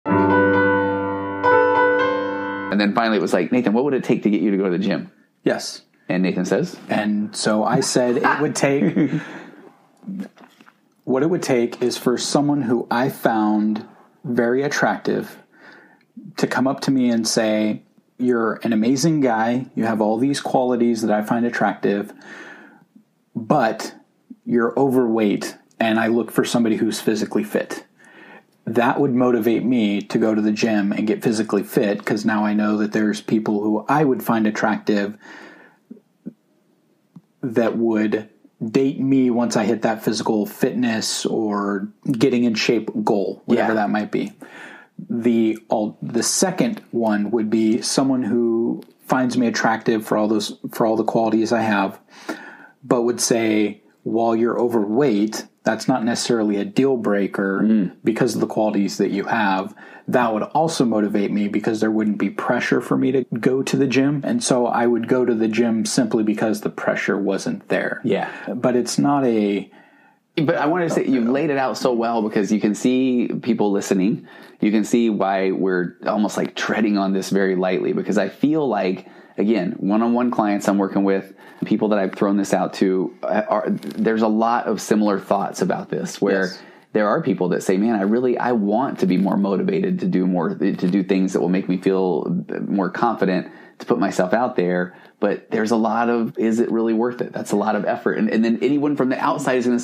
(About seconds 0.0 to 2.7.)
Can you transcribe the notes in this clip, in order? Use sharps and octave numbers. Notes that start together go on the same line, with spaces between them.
G2 F#3 B3 D4 E5
B4
B4
B4
A4
B4
C5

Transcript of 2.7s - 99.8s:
And then finally it was like, Nathan, what would it take to get you to go to the gym? Yes. And Nathan says? And so I said it would take what it would take is for someone who I found very attractive to come up to me and say, You're an amazing guy. You have all these qualities that I find attractive, but you're overweight, and I look for somebody who's physically fit that would motivate me to go to the gym and get physically fit because now I know that there's people who I would find attractive that would date me once I hit that physical fitness or getting in shape goal, whatever yeah. that might be. The all the second one would be someone who finds me attractive for all those for all the qualities I have, but would say, while you're overweight, that's not necessarily a deal breaker mm. because of the qualities that you have. That would also motivate me because there wouldn't be pressure for me to go to the gym. And so I would go to the gym simply because the pressure wasn't there. Yeah. But it's not a. But I wanted to say you've laid it out so well because you can see people listening. You can see why we're almost like treading on this very lightly because I feel like, again, one on one clients I'm working with, people that I've thrown this out to uh, are there's a lot of similar thoughts about this where yes. there are people that say, "Man, I really I want to be more motivated to do more to do things that will make me feel more confident to put myself out there." But there's a lot of is it really worth it? That's a lot of effort, and, and then anyone from the outside is going to